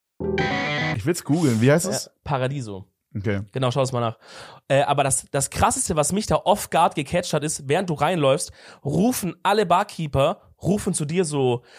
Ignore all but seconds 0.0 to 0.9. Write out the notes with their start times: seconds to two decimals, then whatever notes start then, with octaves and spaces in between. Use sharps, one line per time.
0.20 E1 G4
0.39 G#1 B4 G5
0.51 B3 C#4 F#5
0.66 D3
0.78 D#3 B3